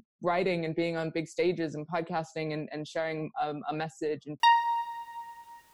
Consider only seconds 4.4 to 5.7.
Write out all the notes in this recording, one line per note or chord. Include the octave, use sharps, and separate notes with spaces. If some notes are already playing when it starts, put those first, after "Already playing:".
A#5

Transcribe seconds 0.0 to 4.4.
writing and being on big stages and podcasting and, and sharing um, a message and